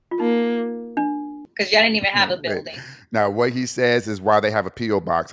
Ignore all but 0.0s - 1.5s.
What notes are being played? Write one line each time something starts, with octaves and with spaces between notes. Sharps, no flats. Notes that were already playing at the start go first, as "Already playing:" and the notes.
F4
A#3 D#4
D4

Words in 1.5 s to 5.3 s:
Because y'all didn't even have a building. Now, what he says is why they have a PO box.